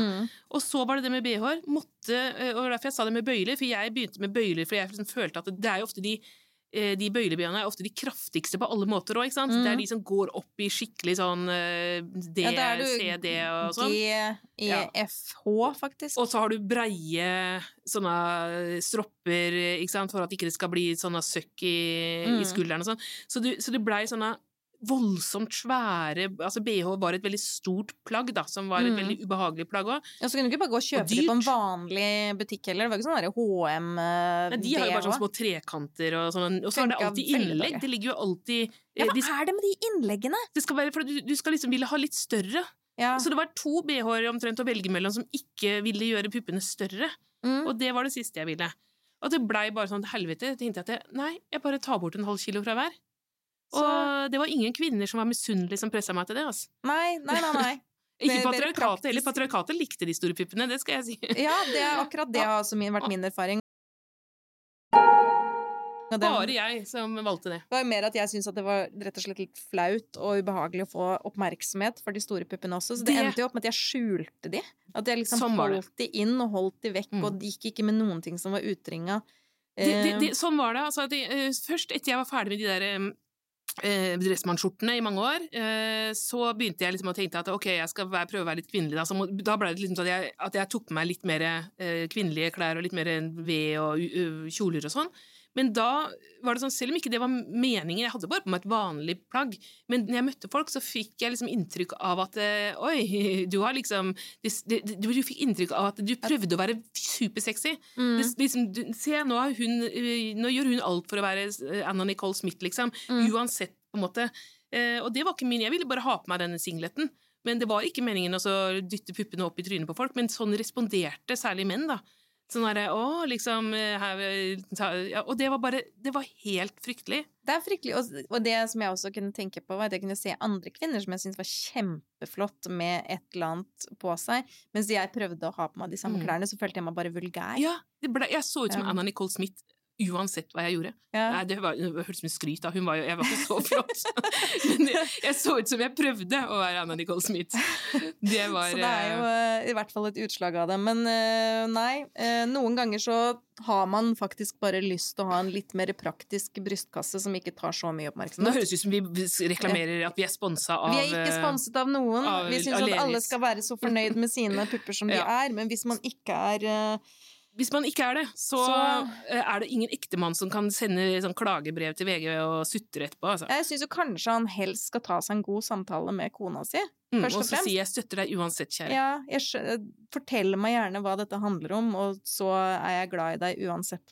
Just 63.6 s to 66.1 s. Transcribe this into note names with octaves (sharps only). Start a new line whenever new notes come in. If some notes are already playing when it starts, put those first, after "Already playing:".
A#4 G#5 A#5